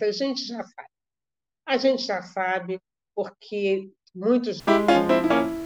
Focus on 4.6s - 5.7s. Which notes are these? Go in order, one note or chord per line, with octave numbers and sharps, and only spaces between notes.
G#3 E4 G4
C#4 F4
F3
C4 E4
E4
A#3 C#4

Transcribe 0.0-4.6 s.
a gente já sabe. A gente já sabe, porque muitos